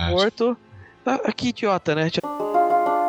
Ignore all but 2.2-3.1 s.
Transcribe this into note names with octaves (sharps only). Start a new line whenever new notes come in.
D4
G#3
F4
F4
D4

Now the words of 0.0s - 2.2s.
morto. Ah, que idiota, né? Tipo